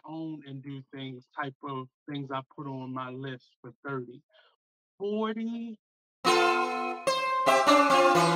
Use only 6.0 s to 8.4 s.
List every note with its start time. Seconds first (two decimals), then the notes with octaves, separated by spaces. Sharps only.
6.25 B3 F4 A4
7.07 C5
7.46 C4 G4 E5
7.67 C#4 D4
7.90 C4 F4
8.15 E3 F4 B4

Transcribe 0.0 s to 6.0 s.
own and do things type of things I put on my list for thirty. Forty,